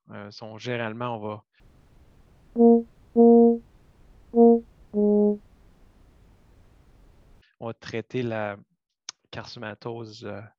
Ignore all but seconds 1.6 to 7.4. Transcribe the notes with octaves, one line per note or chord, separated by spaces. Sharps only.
A#3
A#3
A#3
G#3